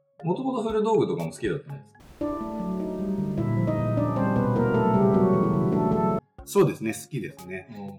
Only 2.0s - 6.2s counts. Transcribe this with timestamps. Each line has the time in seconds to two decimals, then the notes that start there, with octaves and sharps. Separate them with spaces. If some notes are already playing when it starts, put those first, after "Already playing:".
2.21 D4 E4 D5
2.41 A3
2.60 F#3
2.80 D#4
3.00 G3
3.18 D3
3.38 A#2 E4 E5
3.57 F3
3.67 D#4 D#5
3.78 A#2
3.97 C#4 D4 D5
4.16 G3 C4 C5
4.36 B2 B3 B4
4.55 A#3 E4 A#4
4.74 F#3 A3 A4
4.94 C#3 G3 G4
5.13 F#3 B3 F#4
5.33 E3
5.43 E4
5.53 C#3
5.72 A3 D4 A4
5.91 F#3 A3 A4